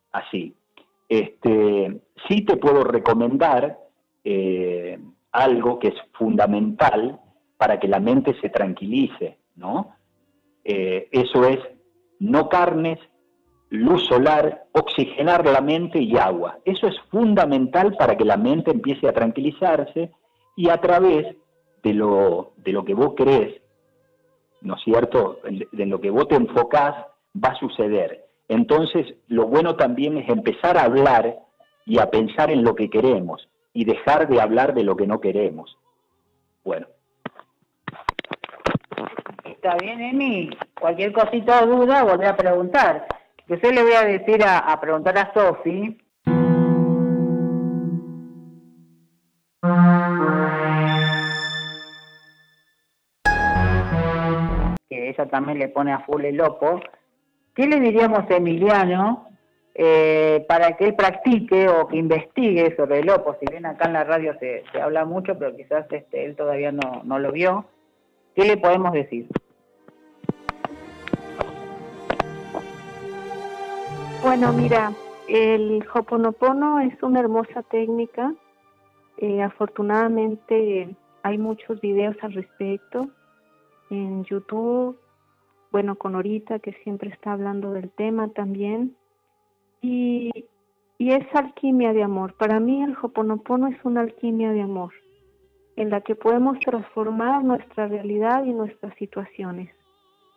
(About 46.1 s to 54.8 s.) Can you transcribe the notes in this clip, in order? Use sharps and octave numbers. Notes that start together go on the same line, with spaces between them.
E3 F3 B3
F3
D#3
A6
D#1 G#5
F#2
E3
F1